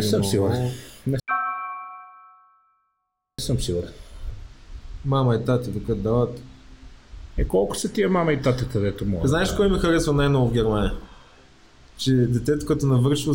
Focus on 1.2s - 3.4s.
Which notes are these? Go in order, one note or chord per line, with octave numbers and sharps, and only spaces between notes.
F#5 C#6 E6 G6 D7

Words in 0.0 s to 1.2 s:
съм сигурен. Не